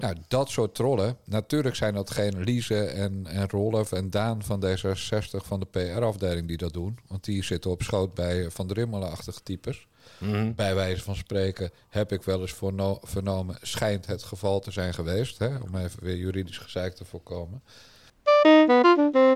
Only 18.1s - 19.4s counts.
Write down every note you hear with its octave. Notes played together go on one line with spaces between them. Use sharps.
D5
D#4
B3
F4
D4
C4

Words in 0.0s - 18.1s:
Nou, dat soort trollen. Natuurlijk zijn dat geen Liese en, en Rolf en Daan van D66 van de PR-afdeling die dat doen. Want die zitten op schoot bij Van der Rimmelen-achtige types. Mhm. Bij wijze van spreken heb ik wel eens vernomen, schijnt het geval te zijn geweest. Hè, om even weer juridisch gezeik te voorkomen.